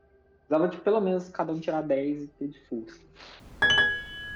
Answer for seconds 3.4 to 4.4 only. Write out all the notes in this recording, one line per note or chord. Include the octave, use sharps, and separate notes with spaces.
G#6
F#7
G#6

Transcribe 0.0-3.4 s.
precisava de pelo menos cada um tirar 10 e ter de força.